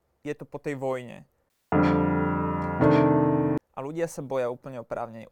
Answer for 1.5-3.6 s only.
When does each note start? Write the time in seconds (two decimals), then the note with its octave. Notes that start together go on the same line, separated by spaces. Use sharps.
1.72 F2 D3 G3
2.80 C3 D#3 A3 D4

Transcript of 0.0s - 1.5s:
je to po tej vojne